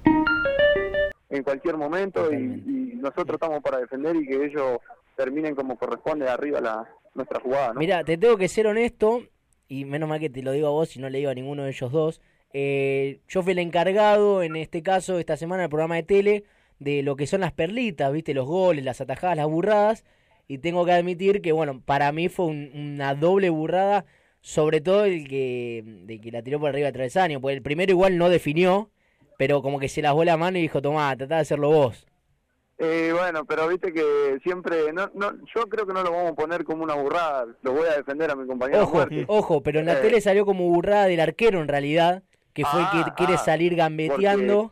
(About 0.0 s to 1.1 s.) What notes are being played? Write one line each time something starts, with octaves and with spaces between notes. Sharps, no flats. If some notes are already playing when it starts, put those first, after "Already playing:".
D#4
F6
C#5
D5
G4
D5